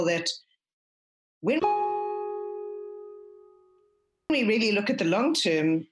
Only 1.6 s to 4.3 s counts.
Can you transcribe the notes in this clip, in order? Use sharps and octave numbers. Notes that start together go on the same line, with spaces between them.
F#4 G#4 G#5